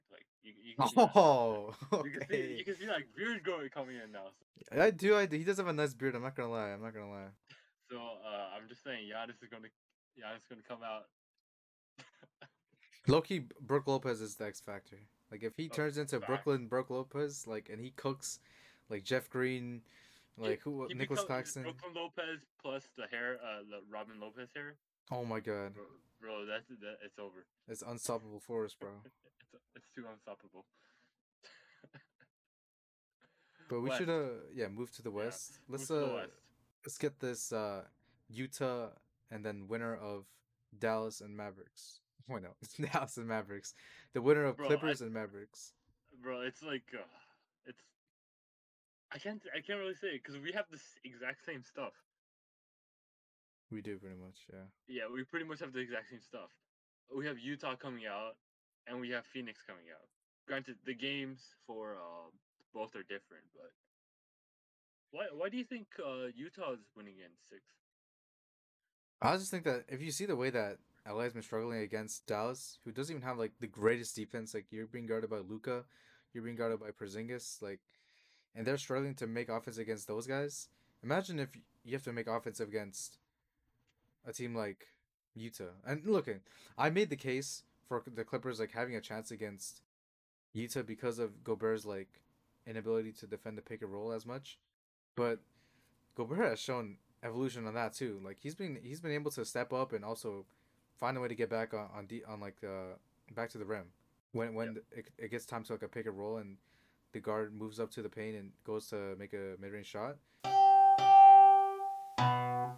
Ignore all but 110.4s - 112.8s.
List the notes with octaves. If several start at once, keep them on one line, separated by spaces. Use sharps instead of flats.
G4
G4
B2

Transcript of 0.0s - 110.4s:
Like you, you can see. Oh, You can see, you can see like beard going coming in now. I do, I do. He does have a nice beard. I'm not gonna lie. I'm not gonna lie. So uh, I'm just saying, Giannis is gonna Giannis is gonna come out. Loki Brook Lopez is the X factor. Like if he Oh, turns into facts. Brooklyn Brook Lopez, like and he cooks like Jeff Green, like who Nicholas Claxton. Brooklyn Lopez plus the hair, uh, the Robin Lopez hair. Oh my god. Bro, bro that's that, it's over. It's unstoppable force, bro. It's it's too unstoppable. But we should uh yeah, move to the west. move Let's uh West. let's get this uh Utah and then winner of Dallas and Mavericks. Why no? It's Dallas and Mavericks. The winner of Bro, I- Clippers and Mavericks. bro. It's like uh, it's. I can't. I can't really say it because we have this exact same stuff. We do pretty much, yeah. Yeah, we pretty much have the exact same stuff. We have Utah coming out, and we have Phoenix coming out. Granted, the games for uh, both are different, but why? Why do you think uh, Utah is winning in six? I just think that if you see the way that LA has been struggling against Dallas, who doesn't even have like the greatest defense, like you're being guarded by Luka, you're being guarded by Porzingis, like, and they're struggling to make offense against those guys. Imagine if you have to make offense against a team like Utah. And looking, I made the case for the Clippers like having a chance against Utah because of Gobert's like inability to defend the pick and roll as much, but Gobert has shown evolution on that too. Like he's been he's been able to step up and also find a way to get back on on, de- on like uh back to the rim when when it, it gets time to like a pick and roll and the guard moves up to the paint and goes to make a mid range shot.